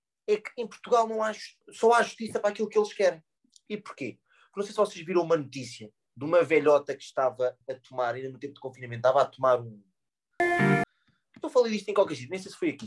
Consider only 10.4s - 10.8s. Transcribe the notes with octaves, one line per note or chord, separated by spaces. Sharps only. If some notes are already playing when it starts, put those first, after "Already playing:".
Already playing: F4
D3 G3 A#3